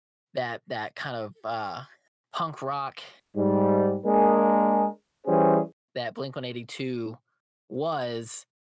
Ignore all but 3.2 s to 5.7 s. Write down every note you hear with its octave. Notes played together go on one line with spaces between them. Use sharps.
G#2 G3
G#3 A#3 D4 G#4 A#4
E3 G3 C#4 G#4 C5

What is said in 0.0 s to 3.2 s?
that that kind of uh punk rock